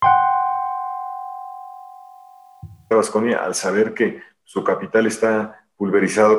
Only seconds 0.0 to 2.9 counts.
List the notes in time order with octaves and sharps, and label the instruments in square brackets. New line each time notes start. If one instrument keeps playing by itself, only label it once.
[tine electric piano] F#5 G5 C6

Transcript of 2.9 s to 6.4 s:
a Vasconia al saber que su capital está pulverizado,